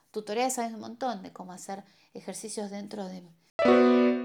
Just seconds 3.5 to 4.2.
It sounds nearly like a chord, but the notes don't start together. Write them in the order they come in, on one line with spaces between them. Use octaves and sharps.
E5 D5 B3 F#4 C5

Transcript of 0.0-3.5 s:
Tutoriales hay un montón de cómo hacer ejercicios dentro de,